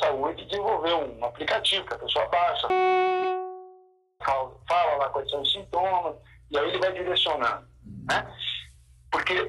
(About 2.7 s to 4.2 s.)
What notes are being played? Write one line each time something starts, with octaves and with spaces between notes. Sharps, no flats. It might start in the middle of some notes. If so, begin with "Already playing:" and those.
Already playing: F#4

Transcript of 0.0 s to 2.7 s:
Saúde, desenvolver um aplicativo que a pessoa baixa,